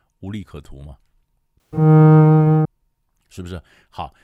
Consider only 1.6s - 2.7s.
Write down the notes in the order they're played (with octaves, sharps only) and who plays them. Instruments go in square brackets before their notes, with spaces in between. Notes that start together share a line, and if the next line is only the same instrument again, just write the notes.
[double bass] D#3